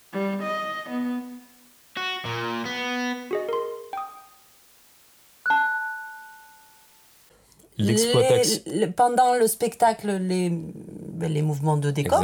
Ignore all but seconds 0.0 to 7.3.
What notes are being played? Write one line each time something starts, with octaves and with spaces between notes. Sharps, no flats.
G3
D#5
B3
F#4
A#2
B3
F#4 G#4 D#5
A#4 C6
G5 D#6
A5 F#6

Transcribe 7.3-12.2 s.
L'exploitation. Pendant le spectacle, les, ben, les mouvements de décor.